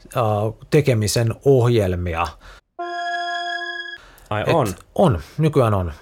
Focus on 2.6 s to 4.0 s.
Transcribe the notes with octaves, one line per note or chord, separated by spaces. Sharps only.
F4 G#6